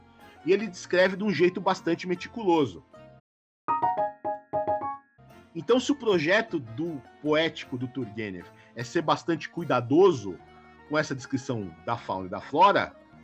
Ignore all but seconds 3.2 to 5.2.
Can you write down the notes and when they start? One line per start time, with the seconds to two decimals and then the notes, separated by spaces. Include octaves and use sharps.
3.68 A#5 D#6
3.82 F#5 A#5
3.97 D#5 G#5
4.25 D#5 G#5
4.53 D#5 G#5
4.67 D#5 G#5
4.81 G#5 C#6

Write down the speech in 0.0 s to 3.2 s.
E ele descreve de um jeito bastante meticuloso.